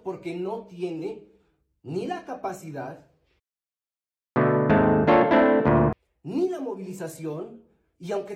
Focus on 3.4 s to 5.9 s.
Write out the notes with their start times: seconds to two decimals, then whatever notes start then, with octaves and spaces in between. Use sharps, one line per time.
4.36 B2 D3 A3
4.69 D#2 G#2 G#3 A3 C4 A5
5.07 A#3 D4 F4 A4 C#5 G5
5.31 A3 C4 D4 E4
5.65 D2 A#2